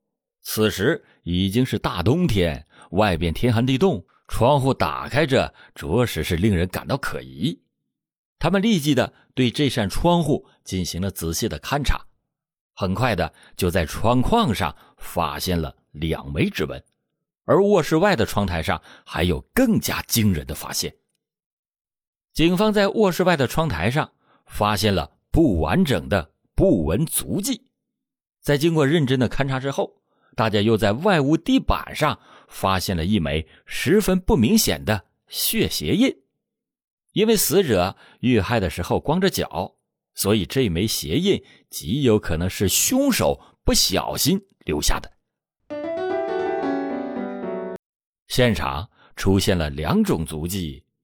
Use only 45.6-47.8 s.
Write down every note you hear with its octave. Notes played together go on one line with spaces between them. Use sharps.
D4
E4
F#4
E4 G4
F#4 A4
A4
E4 G4
F#4
C#4 E4
B3 D4
G3 B3
F#3 A3